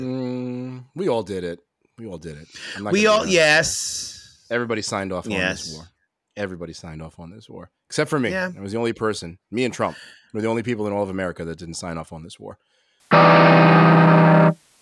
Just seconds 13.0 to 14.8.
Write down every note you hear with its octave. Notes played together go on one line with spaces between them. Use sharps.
E3 G3 D#4 D5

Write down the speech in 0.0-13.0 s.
Mm, we all did it. We all did it. We all, yes. Everybody signed off on yes. this war. Everybody signed off on this war, except for me. Yeah. I was the only person. Me and Trump were the only people in all of America that didn't sign off on this war.